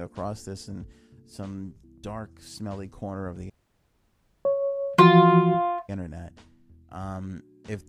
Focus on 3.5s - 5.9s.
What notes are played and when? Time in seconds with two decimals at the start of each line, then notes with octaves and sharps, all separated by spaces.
4.45 C#5
4.98 E3 F3 F4 F#4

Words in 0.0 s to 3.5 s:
across this in some dark, smelly corner of the